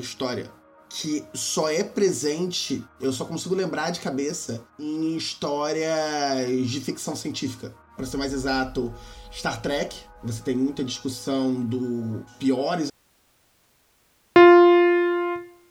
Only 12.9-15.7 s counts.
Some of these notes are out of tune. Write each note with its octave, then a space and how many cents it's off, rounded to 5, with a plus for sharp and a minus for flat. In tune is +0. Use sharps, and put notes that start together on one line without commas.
F4 +0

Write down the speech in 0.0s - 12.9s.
história que só é presente, eu só consigo lembrar de cabeça, em histórias de ficção científica. Para ser mais exato, Star Trek, você tem muita discussão dos piores